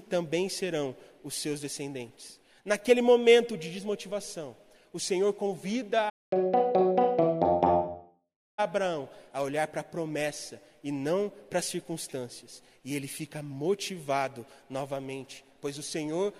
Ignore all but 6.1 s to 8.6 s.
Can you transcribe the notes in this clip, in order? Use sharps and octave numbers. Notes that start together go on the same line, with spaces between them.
F#3
B3
F#3
B3
E3
F2
F2